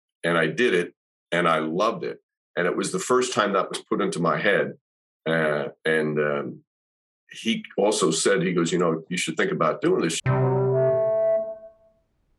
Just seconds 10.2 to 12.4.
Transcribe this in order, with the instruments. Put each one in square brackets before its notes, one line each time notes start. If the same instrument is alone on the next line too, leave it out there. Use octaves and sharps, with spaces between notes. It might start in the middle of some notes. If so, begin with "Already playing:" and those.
[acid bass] C3 [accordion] G3
[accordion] F#3
G3
A3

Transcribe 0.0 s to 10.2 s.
And I did it and I loved it. And it was the first time that was put into my head. Uh, and um, he also said, he goes, you know, you should think about doing this.